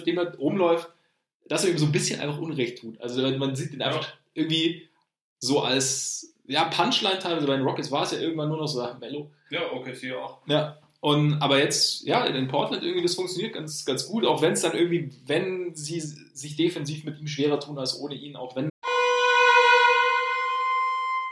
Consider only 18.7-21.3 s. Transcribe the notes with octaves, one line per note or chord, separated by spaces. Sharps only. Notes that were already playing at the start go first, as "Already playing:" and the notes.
B4 C6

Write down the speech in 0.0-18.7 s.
mit dem er rumläuft, dass er ihm so ein bisschen einfach Unrecht tut. Also man sieht ihn einfach irgendwie so als, ja, Punchline teilweise bei den Rockets war es ja irgendwann nur noch so, Mello. Ja, okay, sie auch. Ja. Und, aber jetzt, ja, in Portland irgendwie, das funktioniert ganz, ganz gut, auch wenn es dann irgendwie, wenn sie sich defensiv mit ihm schwerer tun als ohne ihn, auch wenn